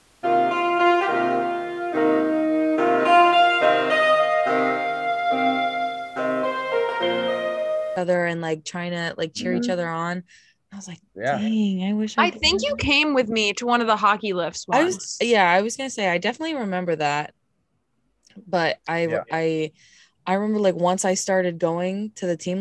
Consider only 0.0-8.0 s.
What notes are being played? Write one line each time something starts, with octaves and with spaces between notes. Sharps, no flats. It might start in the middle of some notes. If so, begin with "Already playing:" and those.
C3 D#3 A#3 F4
F4
F4
G4
C3 D#3 A#3 F4
C3 D#3 A#3 D#4
C3 D#3 A#3 F4
D#4
F4
F5
C3 D#3 C4 D#5
D#5
F5
C3 D#3 C4
C3 D#3 C4
C3 D#3 C4 D#5
C5
A#4
A#4
A#2 F3 C4 C5
D#5
D#5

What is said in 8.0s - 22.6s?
other and like trying to like cheer each Mhm. other on. I was like, yeah. dang, I wish I, I think you came with me to one of the hockey lifts I was yeah, I was gonna say I definitely remember that. But I Yeah. I I remember like once I started going to the team